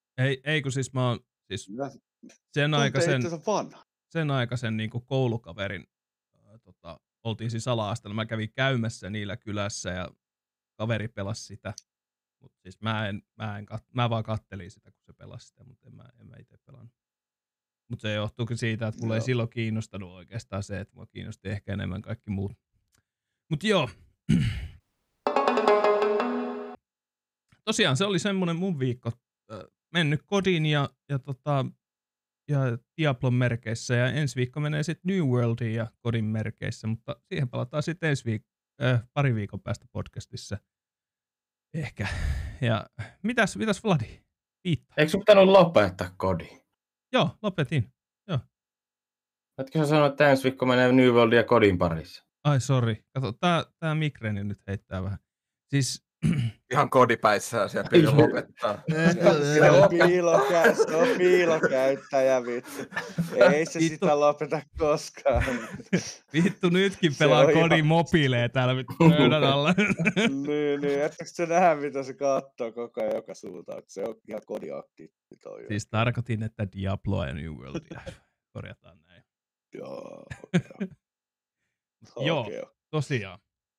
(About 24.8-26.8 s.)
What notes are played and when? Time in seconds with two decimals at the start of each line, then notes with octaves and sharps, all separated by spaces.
25.27 D4
25.36 C#4
25.48 B3
25.57 A3
25.68 G#3
25.84 G#3
26.02 A3
26.20 B3